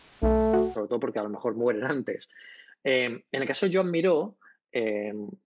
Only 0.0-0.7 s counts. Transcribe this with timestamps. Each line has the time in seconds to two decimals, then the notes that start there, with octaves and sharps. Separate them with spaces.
0.23 B1 A3
0.53 F#4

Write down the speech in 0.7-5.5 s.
sobre todo porque a lo mejor mueren antes. Eh, en el caso de John Miró, eh,